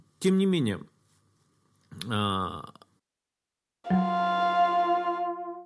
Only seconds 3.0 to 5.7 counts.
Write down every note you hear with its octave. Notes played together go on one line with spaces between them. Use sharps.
F#3 F4 F5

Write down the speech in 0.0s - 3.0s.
тем не менее, а,